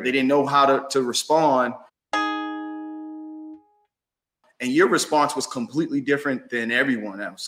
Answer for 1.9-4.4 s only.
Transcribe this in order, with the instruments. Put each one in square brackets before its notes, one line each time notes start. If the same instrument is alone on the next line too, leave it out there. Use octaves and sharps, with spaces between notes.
[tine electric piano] D#4 [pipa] G#4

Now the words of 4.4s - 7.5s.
And your response was completely different than everyone else.